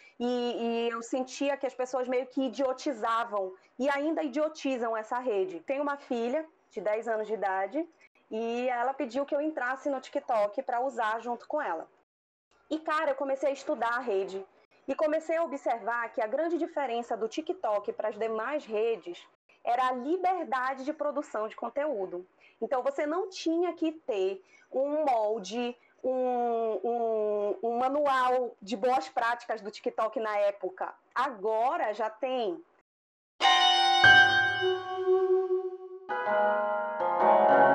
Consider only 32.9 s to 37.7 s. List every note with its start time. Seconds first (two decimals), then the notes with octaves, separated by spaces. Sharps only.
33.42 F4 F#5 G5 A#5
34.04 G6
34.61 F#4
36.09 G#4 B4 F5
36.26 G#3 A#3
37.00 F3
37.20 E3 F#3 G#3 A3
37.49 C#3 E3 C#4